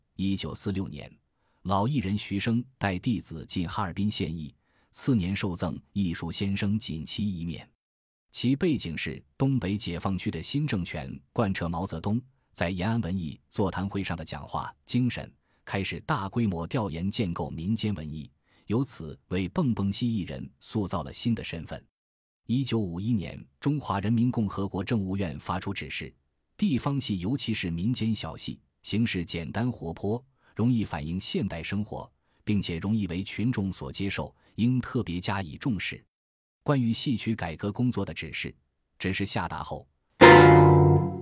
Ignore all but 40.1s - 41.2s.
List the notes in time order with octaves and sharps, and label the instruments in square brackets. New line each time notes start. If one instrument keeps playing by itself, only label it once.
[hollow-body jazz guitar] F#2 D3 F4 B4 C5 A#5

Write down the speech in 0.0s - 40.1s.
一九四六年，老艺人徐生带弟子进哈尔滨献艺。次年受赠艺术先生锦旗一面，其背景是东北解放区的新政权贯彻毛泽东在延安文艺座谈会上的讲话精神，开始大规模调研建构民间文艺，由此为蹦蹦戏艺人塑造了新的身份。一九五一年，中华人民共和国政务院发出指示，地方戏尤其是民间小戏，形式简单活泼，容易反映现代生活。并且容易为群众所接受，应特别加以重视。关于戏曲改革工作的指示，指示下达后，